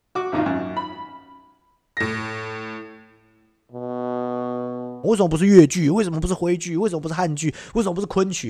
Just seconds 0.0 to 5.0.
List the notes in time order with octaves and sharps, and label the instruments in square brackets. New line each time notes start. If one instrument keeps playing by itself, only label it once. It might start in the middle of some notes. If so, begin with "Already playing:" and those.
[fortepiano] F#4 D6
G#1 D#2 D#4 F4
F#2
B5
[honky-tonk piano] A2 A#6
[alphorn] B2